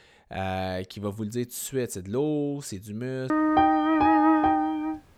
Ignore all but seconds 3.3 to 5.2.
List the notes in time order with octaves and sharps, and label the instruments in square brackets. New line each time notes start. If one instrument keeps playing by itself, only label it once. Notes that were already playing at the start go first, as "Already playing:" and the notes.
Already playing: [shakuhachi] D#4
[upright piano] G5
G#5
G5